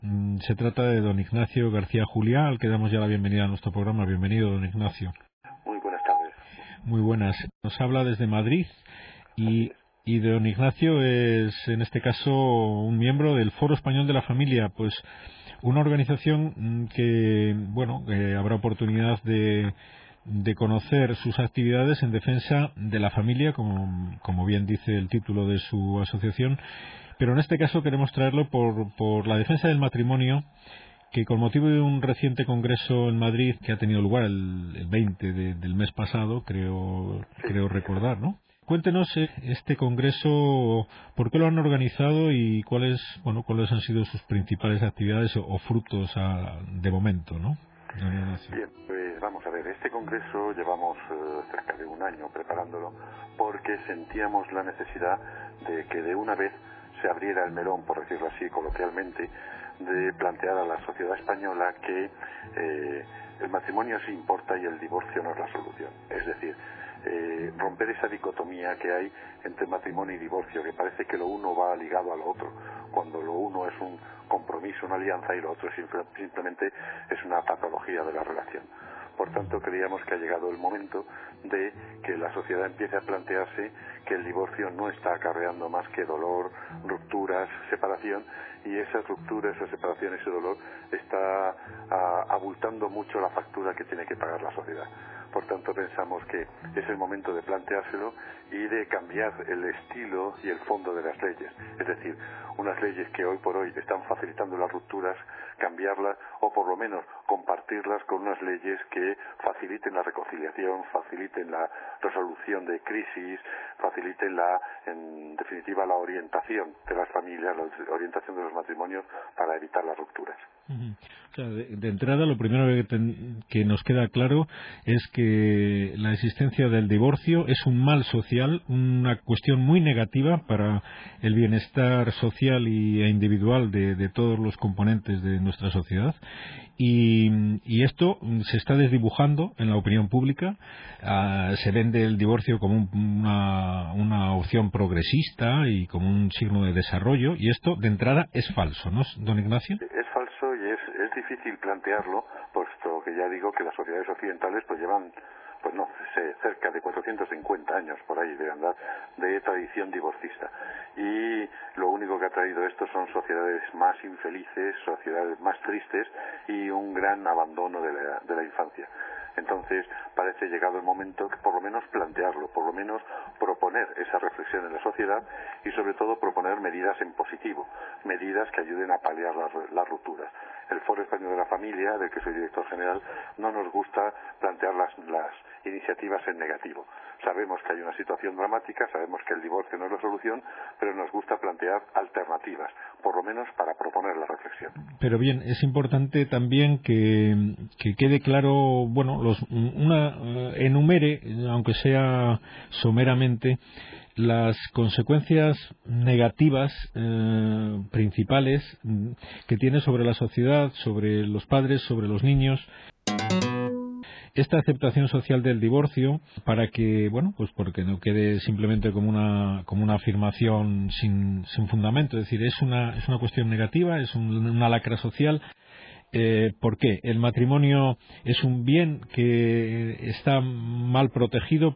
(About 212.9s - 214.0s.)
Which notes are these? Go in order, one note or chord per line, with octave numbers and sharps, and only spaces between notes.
G#2
A2
F#3
B2